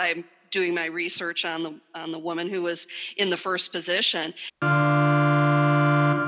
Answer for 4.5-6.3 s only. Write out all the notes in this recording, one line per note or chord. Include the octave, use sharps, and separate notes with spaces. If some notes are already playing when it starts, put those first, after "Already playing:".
D3 F4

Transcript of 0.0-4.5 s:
I'm doing my research on the on the woman who was in the first position